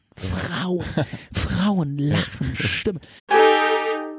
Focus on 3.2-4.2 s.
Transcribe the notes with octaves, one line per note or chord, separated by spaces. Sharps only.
D#4 G4 A4 G#5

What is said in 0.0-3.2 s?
Frauen, Frauen lachen, Stimme.